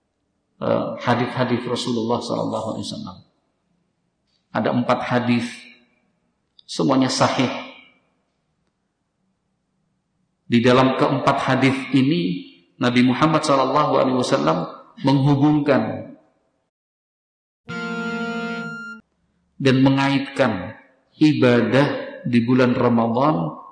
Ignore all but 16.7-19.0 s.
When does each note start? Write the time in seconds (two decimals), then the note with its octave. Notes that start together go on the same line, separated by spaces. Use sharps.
17.70 F3 A3 A#3 F6